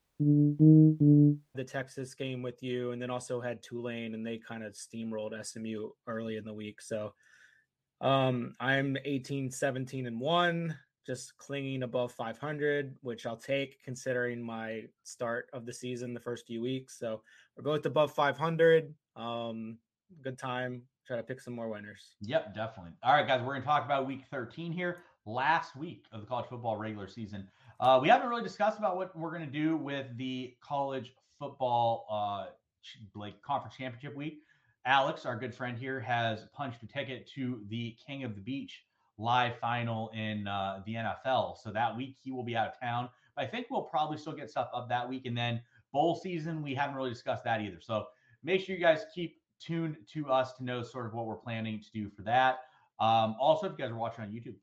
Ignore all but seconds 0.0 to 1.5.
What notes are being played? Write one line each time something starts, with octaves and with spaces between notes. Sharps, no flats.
D3
D#3
D3